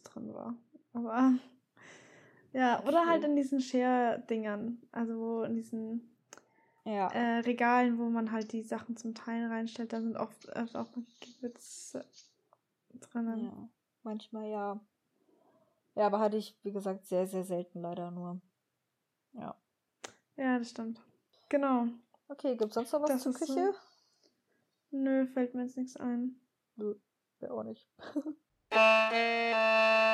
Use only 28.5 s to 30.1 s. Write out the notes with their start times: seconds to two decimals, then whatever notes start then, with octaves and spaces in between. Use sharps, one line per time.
28.72 A3
29.12 A#3
29.52 A3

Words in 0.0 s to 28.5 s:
drin war. Aber ja, oder halt in diesen Share-Dingern, also in diesen ja. äh, Regalen, wo man halt die Sachen zum Teilen reinstellt, da sind oft, oft auch Gewürze drinnen. Ja, manchmal ja. Ja, aber hatte ich, wie gesagt, sehr, sehr selten leider nur. Ja. Ja, das stimmt. Genau. Okay, gibt's sonst noch was das zur Küche? So... Nö, fällt mir jetzt nichts ein. Nö, wäre auch nicht.